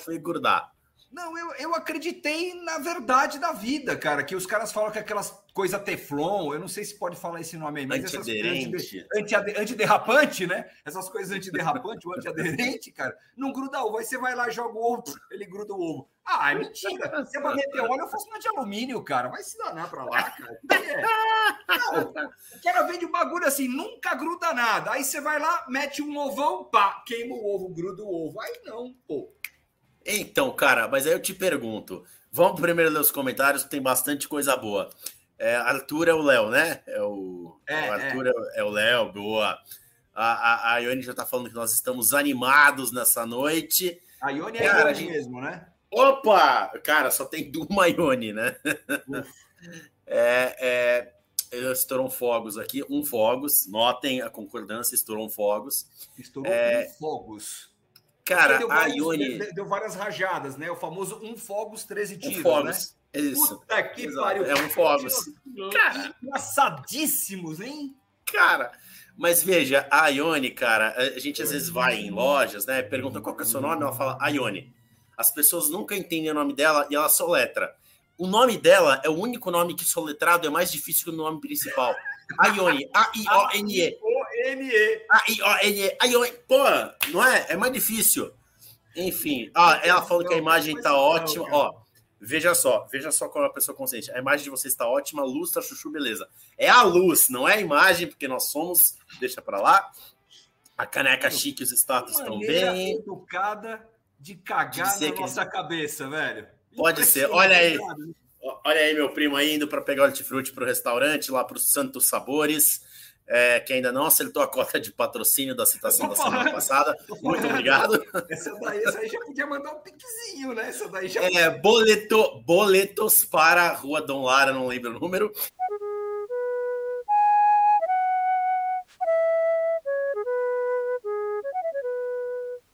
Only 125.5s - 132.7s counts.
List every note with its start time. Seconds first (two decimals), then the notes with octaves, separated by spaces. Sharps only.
125.60 F#5
125.69 G#4
125.80 G#4
126.29 B4
127.08 G#5
127.81 E5
127.87 F#5
129.01 F#5
129.06 E5
129.85 C#5
130.15 G#4
130.25 B4
131.04 G#4
131.43 C#5
131.54 F#5
131.63 E5
131.73 C#5
131.83 B4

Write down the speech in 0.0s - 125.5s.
foi grudar. Não, eu, eu acreditei na verdade da vida, cara. Que os caras falam que aquelas coisas Teflon, eu não sei se pode falar esse nome aí, mas essas coisas anti, antiderrapante, né? Essas coisas antiderrapante, o antiaderente, cara, não gruda ovo. Aí você vai lá, joga o ovo, ele gruda o ovo. Ah, é mentira. Se é pra meter óleo, eu faço uma de alumínio, cara. Vai se danar pra lá, cara. É. Não, o cara vende um bagulho assim, nunca gruda nada. Aí você vai lá, mete um ovão, pá, queima o ovo, gruda o ovo. Aí não, pô. Então, cara, mas aí eu te pergunto. Vamos primeiro ler os comentários, tem bastante coisa boa. É, Arthur é o Léo, né? É o, é, o Arthur é. é o Léo, boa. A, a, a Ione já tá falando que nós estamos animados nessa noite. A Ione é cara, a mesmo, né? Opa! Cara, só tem uma Ione, né? é, é, estourou fogos aqui, um fogos. Notem a concordância, estourou um fogos. Estourou é, um fogos. Cara, deu várias, Ione. Deu, deu, várias rajadas, né? O famoso um fogos, 13 tiros. Um fogos. Né? Isso. Puta que Exato. pariu. É um fogos. Cara, engraçadíssimos, hein? Cara, mas veja, a Ione, cara, a gente às vezes vai em lojas, né? Pergunta qual que é o seu nome, ela fala Ione. As pessoas nunca entendem o nome dela e ela soletra. O nome dela é o único nome que soletrado é mais difícil que o nome principal. Ione, A-I-O-N-E. O-N-E. A-I-O-N-E. Ione, pô, não é? É mais difícil. Enfim, ah, ela falou que a imagem tá ótima. Ó, veja só, veja só como é a pessoa consciente. A imagem de você está ótima, luz, tá chuchu, beleza. É a luz, não é a imagem, porque nós somos. Deixa pra lá. A caneca chique, os status estão bem. educada de cagar de na nossa cabeça, velho. Pode ser. Olha aí. Olha aí, meu primo aí indo para pegar o hortifruti para o restaurante, lá para os Santos Sabores, é, que ainda não acertou a cota de patrocínio da citação da semana passada. Muito obrigado. Essa daí, essa aí já podia mandar um piquezinho, né? Essa daí já. É, boleto, boletos para a Rua Dom Lara, não lembro o número.